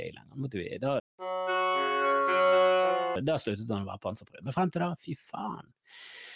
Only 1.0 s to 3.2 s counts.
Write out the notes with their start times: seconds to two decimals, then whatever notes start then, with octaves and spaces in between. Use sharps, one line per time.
1.19 F#3
1.46 F#4
1.73 C#3
2.00 C#4
2.27 F#3
2.53 F#4
2.81 F3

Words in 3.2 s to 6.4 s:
da sluttet han å være panserpryd. Men frem til da, fy faen.